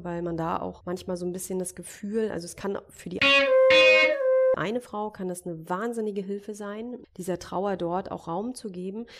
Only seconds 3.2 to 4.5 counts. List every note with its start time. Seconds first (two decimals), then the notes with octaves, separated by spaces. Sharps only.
3.22 C#4 C#5
3.47 C5
3.71 D#4
4.06 D#5
4.13 C#5
4.21 C5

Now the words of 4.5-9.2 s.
eine Frau kann das eine wahnsinnige Hilfe sein, dieser Trauer dort auch Raum zu geben,